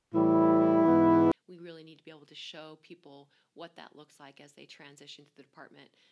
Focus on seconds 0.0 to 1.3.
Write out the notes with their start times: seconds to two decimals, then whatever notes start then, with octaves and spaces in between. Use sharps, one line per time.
0.14 A2 E3 G3 E4
0.85 G#2 E3 G#3 B3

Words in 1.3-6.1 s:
we really need to be able to show people what that looks like as they transition to the department